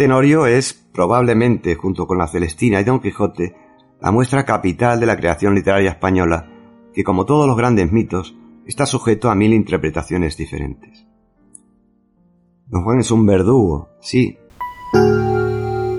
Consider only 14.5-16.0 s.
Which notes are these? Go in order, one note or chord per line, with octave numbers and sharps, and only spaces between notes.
B5
D2 A2 F#4 G#4 G5 F6